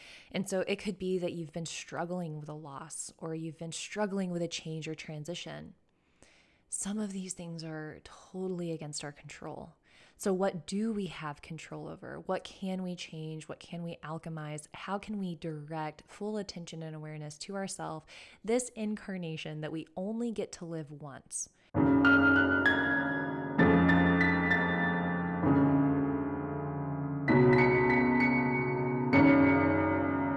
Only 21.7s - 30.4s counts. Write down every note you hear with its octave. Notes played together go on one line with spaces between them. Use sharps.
G#1 F#2 C#3
F6
F#6
G#6
F2 C#3 F3 G#3 A6
A6
B6
A6
D2 C#3 G#3
C#2 B2 F#3 B6
B6
C#7
B6
C#7
G#1 F#2 C#3 C#7